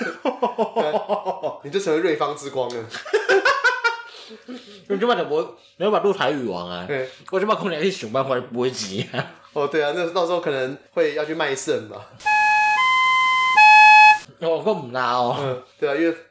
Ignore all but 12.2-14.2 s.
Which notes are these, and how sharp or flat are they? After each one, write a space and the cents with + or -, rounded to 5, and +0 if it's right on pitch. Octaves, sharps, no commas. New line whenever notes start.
G#5 +35
C6 -25
G#5 +45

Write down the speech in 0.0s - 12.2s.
你就成为瑞芳之光了。你就把就无，你要把录台语王啊，我就把空调去想办法不会钱啊。哦，对啊，那到时候可能会要去卖肾吧。